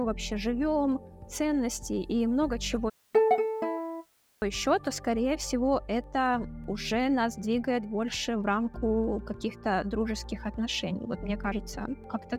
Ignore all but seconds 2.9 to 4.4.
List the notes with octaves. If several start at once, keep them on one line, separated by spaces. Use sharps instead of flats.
A4 A5
F#5
A4
E4